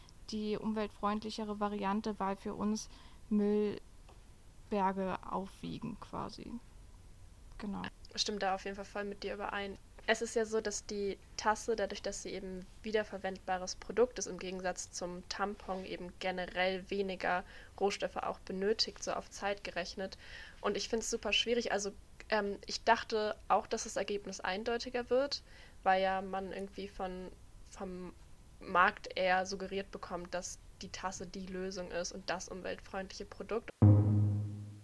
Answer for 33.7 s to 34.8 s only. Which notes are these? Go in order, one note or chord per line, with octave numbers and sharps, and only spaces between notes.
G#2